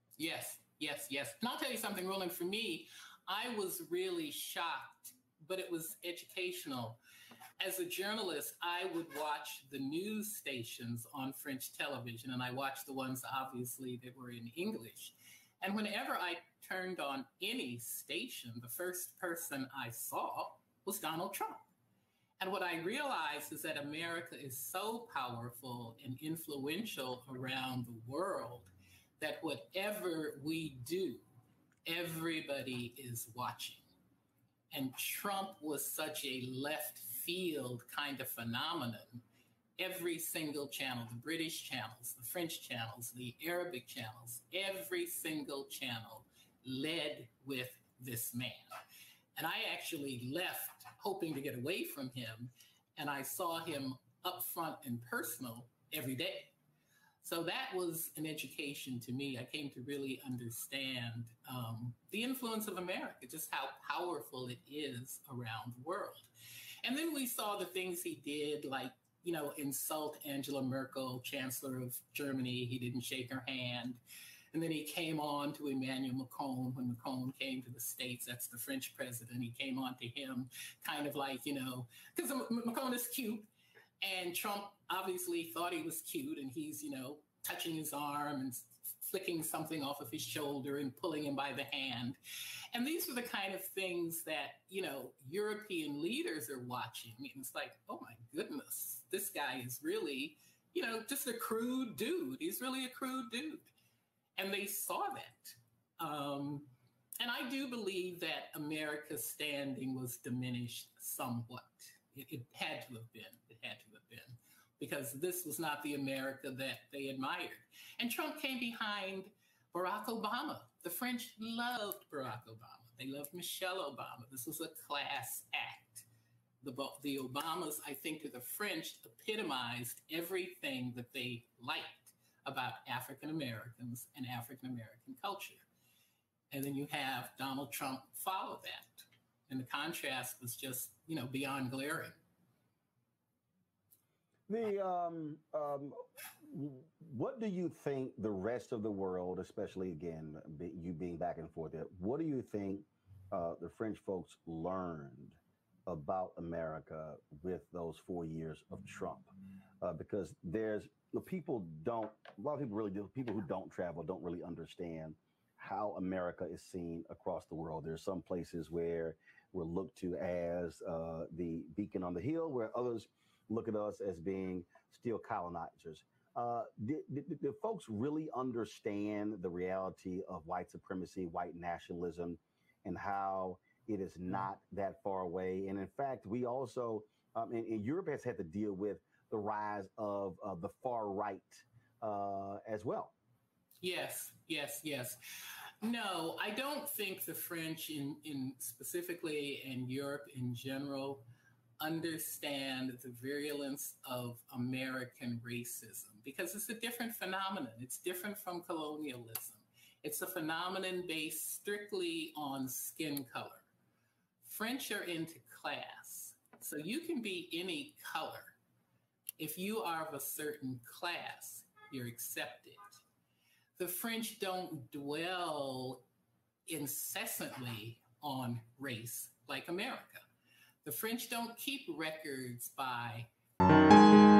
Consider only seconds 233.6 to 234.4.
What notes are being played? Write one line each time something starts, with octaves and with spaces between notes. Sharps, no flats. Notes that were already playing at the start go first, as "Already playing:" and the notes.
Already playing: F#2 A5
D#3
G#3 G#5
G#3